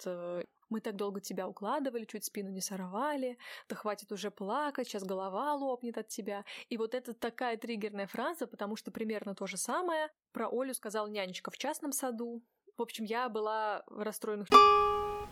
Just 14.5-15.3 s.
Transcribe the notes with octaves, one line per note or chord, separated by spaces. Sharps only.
G#4 D6